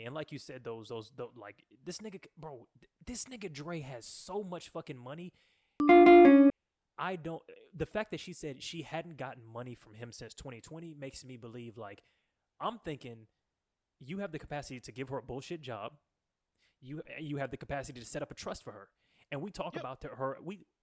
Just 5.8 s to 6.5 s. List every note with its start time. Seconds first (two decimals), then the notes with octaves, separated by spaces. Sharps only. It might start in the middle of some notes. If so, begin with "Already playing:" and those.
Already playing: D4
5.89 F4
6.06 F4
6.25 C#4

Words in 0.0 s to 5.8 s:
And like you said, those those, those like this nigga, bro, this nigga Dre has so much fucking money.